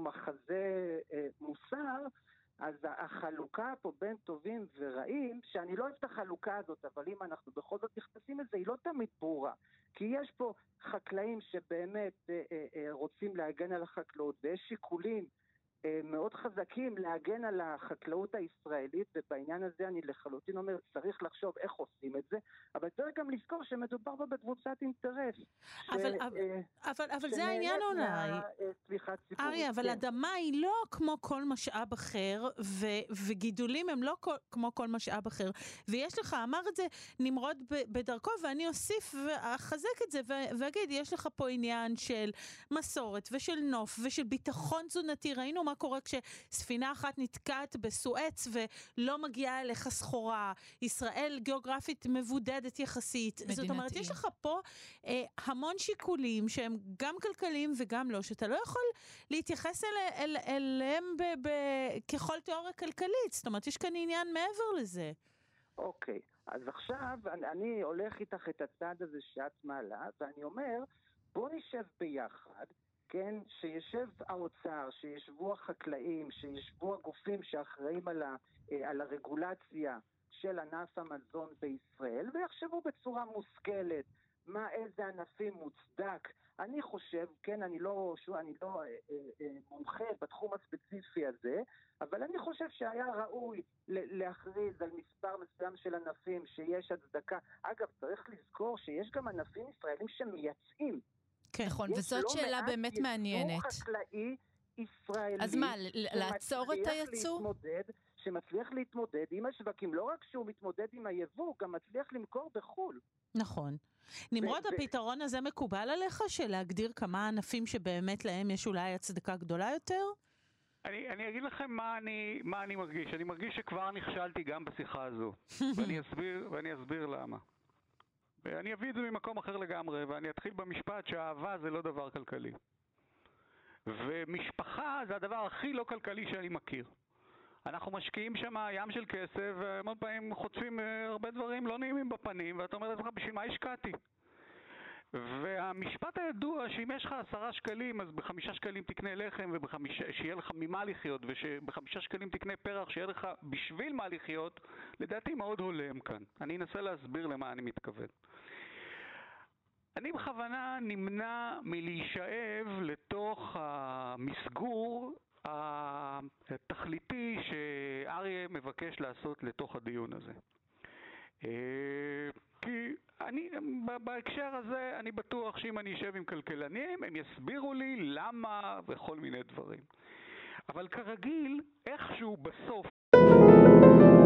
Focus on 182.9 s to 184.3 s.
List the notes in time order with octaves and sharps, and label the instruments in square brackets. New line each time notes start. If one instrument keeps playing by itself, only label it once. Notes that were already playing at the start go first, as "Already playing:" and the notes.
[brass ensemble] E2 C3 F3 G#3 [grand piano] B4
[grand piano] A#4
G#4
A4
B4
C5
D5